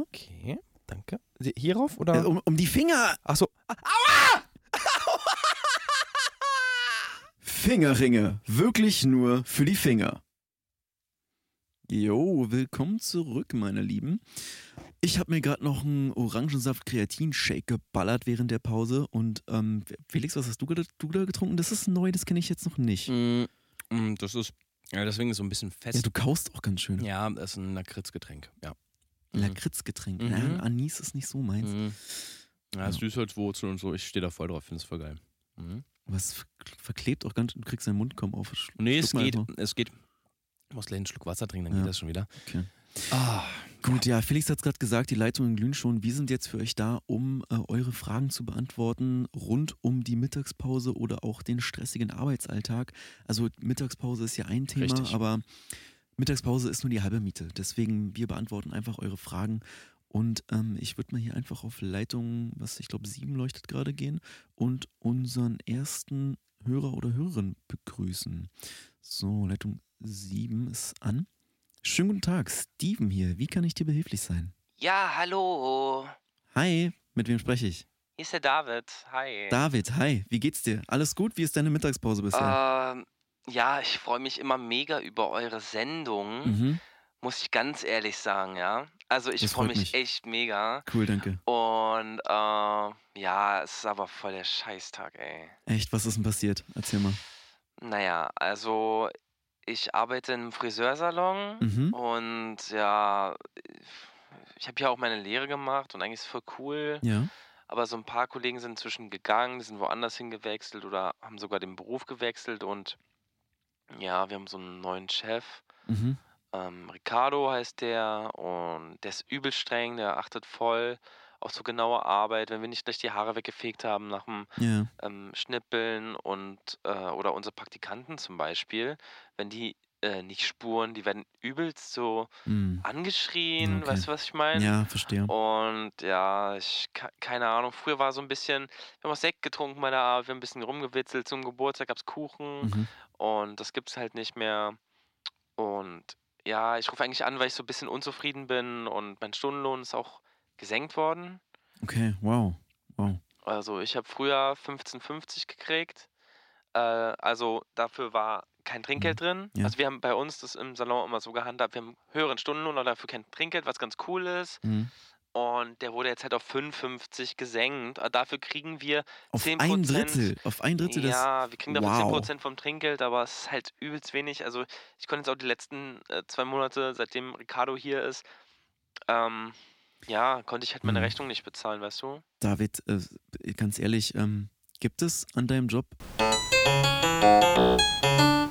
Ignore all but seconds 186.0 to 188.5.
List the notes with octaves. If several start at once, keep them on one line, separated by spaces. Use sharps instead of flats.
A2
B5
C5
C#3
C#4
E3
G#2
F3
B1
G#5
C#3
D4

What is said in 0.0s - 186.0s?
Okay, danke. Hierauf oder? Äh, um, um, die Finger! Achso. Aua! Fingerringe. Wirklich nur für die Finger. Jo, willkommen zurück, meine Lieben. Ich habe mir gerade noch einen Orangensaft-Kreatin-Shake geballert während der Pause. Und ähm, Felix, was hast du, du da getrunken? Das ist neu, das kenne ich jetzt noch nicht. Mm, mm, das ist ja, deswegen ist es so ein bisschen fest. Ja, du kaust auch ganz schön. Ja, das ist ein Lakritzgetränk, ja. Mhm. Lakritzgetränk, mhm. ja, Anis ist nicht so meins. Mhm. Ja, ja. Süßholzwurzel und so, ich stehe da voll drauf, finde es voll geil. Mhm. Was verklebt auch ganz, du kriegst deinen Mund kaum auf. Nee, es geht, es geht. Ich muss gleich einen Schluck Wasser trinken, dann ja. geht das schon wieder. Okay. Ah, gut, ja, Felix hat es gerade gesagt, die Leitungen glühen schon. Wir sind jetzt für euch da, um äh, eure Fragen zu beantworten rund um die Mittagspause oder auch den stressigen Arbeitsalltag. Also Mittagspause ist ja ein Thema, Richtig. aber Mittagspause ist nur die halbe Miete. Deswegen, wir beantworten einfach eure Fragen. Und ähm, ich würde mal hier einfach auf Leitung, was ich glaube, sieben leuchtet gerade gehen und unseren ersten Hörer oder Hörerin begrüßen. So, Leitung sieben ist an. Schönen guten Tag, Steven hier. Wie kann ich dir behilflich sein? Ja, hallo. Hi, mit wem spreche ich? Hier ist der David. Hi. David, hi. Wie geht's dir? Alles gut? Wie ist deine Mittagspause bisher? Ähm, ja, ich freue mich immer mega über eure Sendung. Mhm. Muss ich ganz ehrlich sagen, ja. Also ich freue mich, mich, echt mega. Cool, danke. Und äh, ja, es ist aber voll der Scheißtag, ey. Echt? Was ist denn passiert? Erzähl mal. Naja, also ich arbeite im Friseursalon mhm. und ja, ich habe ja auch meine Lehre gemacht und eigentlich ist es voll cool. Ja. Aber so ein paar Kollegen sind inzwischen gegangen, die sind woanders hingewechselt oder haben sogar den Beruf gewechselt und ja, wir haben so einen neuen Chef. Mhm. Ähm, Ricardo heißt der und der ist übel streng, der achtet voll auch so genaue Arbeit, wenn wir nicht gleich die Haare weggefegt haben nach dem ja. ähm, Schnippeln und äh, oder unsere Praktikanten zum Beispiel, wenn die äh, nicht Spuren, die werden übelst so Hm. angeschrien, Okay. weißt du, was ich meine? Ja, verstehe. Und ja, ich, ke- keine Ahnung, früher war so ein bisschen, wir haben auch Sekt getrunken bei der Arbeit, wir haben ein bisschen rumgewitzelt, zum Geburtstag gab es Kuchen Mhm. und das gibt es halt nicht mehr. Und ja, ich rufe eigentlich an, weil ich so ein bisschen unzufrieden bin und mein Stundenlohn ist auch gesenkt worden. Okay, wow. Wow. Also ich habe früher 15,50 gekriegt. Äh, also dafür war kein Trinkgeld drin. Ja. Also wir haben bei uns das im Salon immer so gehandhabt, wir haben höheren Stundenlohn, aber dafür kein Trinkgeld, was ganz cool ist. Mhm. Und der wurde jetzt halt auf 55 gesenkt. Aber Dafür kriegen wir Auf 10%. ein Drittel, auf ein Drittel des. Ja, wir kriegen dafür Wow. 10% vom Trinkgeld, aber es ist halt übelst wenig. Also ich konnte jetzt auch die letzten äh, zwei Monate, seitdem Ricardo hier ist, ähm, ja, konnte ich halt meine Mhm. Rechnung nicht bezahlen, weißt du? David, äh, ganz ehrlich, ähm, gibt es an deinem Job